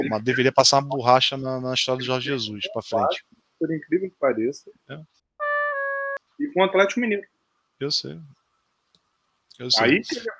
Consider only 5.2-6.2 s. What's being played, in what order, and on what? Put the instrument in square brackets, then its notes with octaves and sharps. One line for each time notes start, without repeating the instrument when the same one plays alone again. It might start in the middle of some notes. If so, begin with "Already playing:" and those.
[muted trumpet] D5
C#5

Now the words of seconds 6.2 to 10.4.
E com o Atlético Mineiro. Eu sei. Eu sei. Aí é